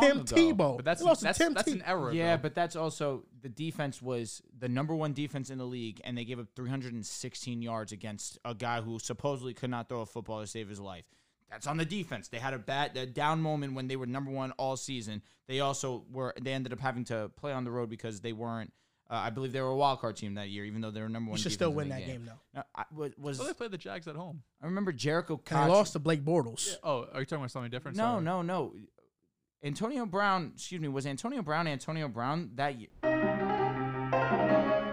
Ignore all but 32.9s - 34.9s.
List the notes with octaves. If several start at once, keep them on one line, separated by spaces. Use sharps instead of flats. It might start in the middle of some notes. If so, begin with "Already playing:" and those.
C3 D#4
G3
C3 G4
G#4
C3 G4
C3
C3
C3 C5
A#4
G3 F4
D#4
G#3 C#4
G#3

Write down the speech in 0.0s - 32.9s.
that Tim ago. Tebow. But that's they lost that's, to Tim that's an Tebow. error. Yeah, though. but that's also the defense was the number one defense in the league, and they gave up 316 yards against a guy who supposedly could not throw a football to save his life. That's on the defense. They had a bad a down moment when they were number one all season. They also were. They ended up having to play on the road because they weren't. Uh, I believe they were a wild card team that year, even though they were number one. should still win that game, though. No, I, was, was so they played the Jags at home. I remember Jericho. And Cox, they lost to Blake Bortles. Oh, are you talking about something different? No, Sorry. no, no. Antonio Brown, excuse me, was Antonio Brown Antonio Brown that year?